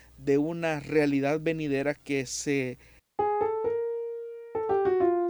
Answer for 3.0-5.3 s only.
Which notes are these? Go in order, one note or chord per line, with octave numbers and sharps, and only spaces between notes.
G#4
A4
A#4
A4
G4
F#4
F4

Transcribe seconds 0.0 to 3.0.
de una realidad venidera que se